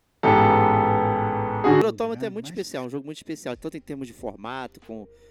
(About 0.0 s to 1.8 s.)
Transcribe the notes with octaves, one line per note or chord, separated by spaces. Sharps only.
A1 G#2 E3 G#3 B3 G4 A4
D3 F#4 G#4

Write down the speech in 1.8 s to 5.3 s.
O Automata né? é muito Mas- especial, um jogo muito especial, tanto em termos de formato, com,